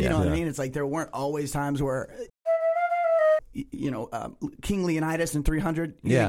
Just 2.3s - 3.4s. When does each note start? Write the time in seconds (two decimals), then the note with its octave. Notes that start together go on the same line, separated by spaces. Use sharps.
2.46 E5
2.60 E5
2.75 F5
2.90 F5
3.04 E5
3.19 D#5